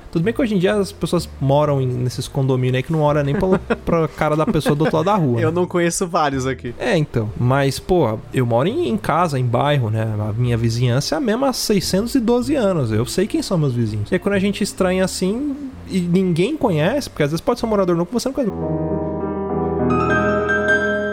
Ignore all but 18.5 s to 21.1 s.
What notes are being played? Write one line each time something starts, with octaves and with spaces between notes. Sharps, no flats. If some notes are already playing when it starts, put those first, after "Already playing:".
Already playing: E2
D#3
G3
G3
E2
B2
D#6
E6
G#3 G6
E6
G#3
G6
G#3 G6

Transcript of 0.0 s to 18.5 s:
Tudo bem que hoje em dia as pessoas moram em- nesses condomínios aí que não olha nem pra, pra cara da pessoa do outro lado da rua. Eu né? não conheço vários aqui. É, então. Mas, pô, eu moro em, em casa, em bairro, né? A minha vizinhança é a mesma há 612 anos. Eu sei quem são meus vizinhos. E aí, quando a gente estranha assim e ninguém conhece, porque às vezes pode ser um morador novo que você não conhece,